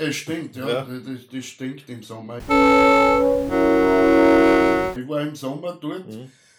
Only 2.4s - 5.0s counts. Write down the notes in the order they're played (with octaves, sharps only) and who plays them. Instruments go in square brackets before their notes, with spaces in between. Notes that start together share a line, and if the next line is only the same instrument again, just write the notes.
[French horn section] C#4 B4 [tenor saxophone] A4
[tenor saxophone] F#3 [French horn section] C#4 E4 A#4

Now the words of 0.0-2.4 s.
es stinkt, ja. Ja. Das, das stinkt im Sommer.